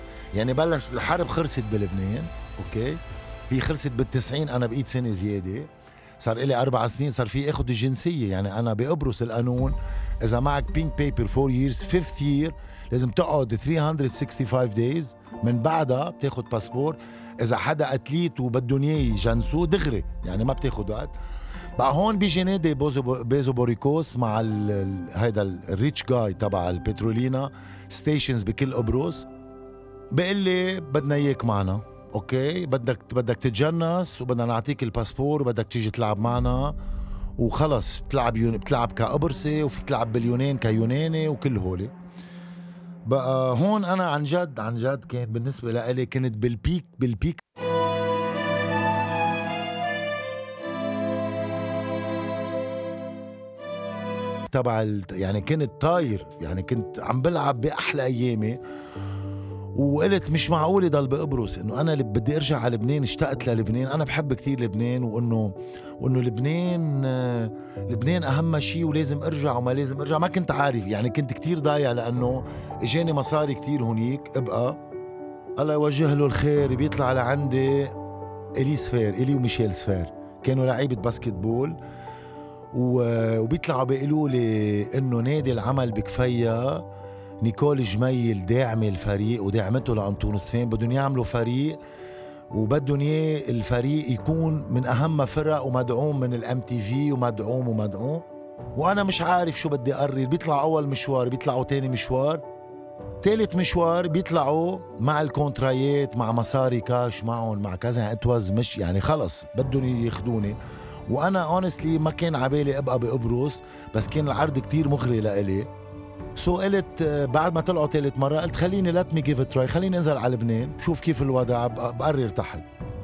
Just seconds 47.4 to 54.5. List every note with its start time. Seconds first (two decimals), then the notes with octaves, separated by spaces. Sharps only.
47.58 G#2 E3 B3 E4 B4
48.34 D5
48.72 A5
49.09 G#5
49.46 F5
49.84 D5
50.22 C5
50.58 G#2 F3 G#3 C4 E4 D5
50.96 C5
51.34 C5
53.59 G#2 F3 B3 E4 D5
53.96 B4